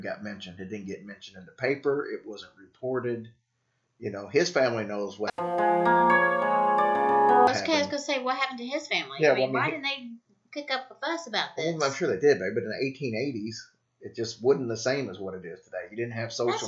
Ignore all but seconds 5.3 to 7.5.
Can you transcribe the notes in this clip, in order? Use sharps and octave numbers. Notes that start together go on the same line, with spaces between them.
F3
G#3
A#3
C#5
G#3
D5
C#3
C#3
B3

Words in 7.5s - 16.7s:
I was happened. going to say, what happened to his family? Yeah, I mean, well, I why mean, didn't they kick up a fuss about this? Well, I'm sure they did, babe, but in the 1880s, it just wasn't the same as what it is today. You didn't have social